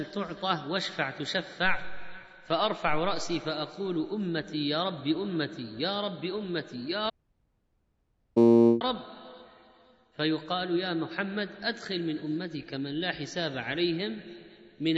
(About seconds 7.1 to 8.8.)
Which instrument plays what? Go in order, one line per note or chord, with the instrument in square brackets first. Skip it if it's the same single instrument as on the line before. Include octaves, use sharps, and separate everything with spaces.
[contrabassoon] A#2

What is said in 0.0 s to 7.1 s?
تعطى واشفع تشفع فأرفع رأسي فأقول أمتي يا رب أمتي يا رب أمتي يا